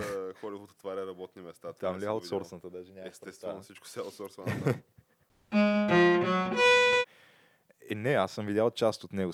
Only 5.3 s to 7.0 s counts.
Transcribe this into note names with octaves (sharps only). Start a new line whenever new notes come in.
G#3
F3
F#3
B4